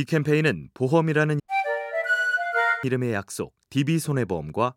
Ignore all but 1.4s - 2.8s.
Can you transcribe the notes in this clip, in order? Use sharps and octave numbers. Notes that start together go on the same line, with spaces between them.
G5
A#4 D5
E5
F#6
F5
A#4 F5 F6 F#6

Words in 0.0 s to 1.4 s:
캠페인은 보험이라는